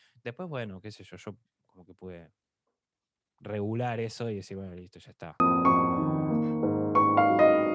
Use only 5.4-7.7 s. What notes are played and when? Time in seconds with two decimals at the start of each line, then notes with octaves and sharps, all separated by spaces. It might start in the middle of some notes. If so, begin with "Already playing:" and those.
Already playing: F2 A#3 D#6
5.65 F2 C#6
5.97 D#3
6.30 A#3
6.63 G#2
6.95 G#2 C#6
7.17 F5
7.28 F#3
7.39 D#5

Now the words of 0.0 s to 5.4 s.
Después, bueno, qué sé yo, yo como que pude regular eso y decir, bueno, listo, ya está.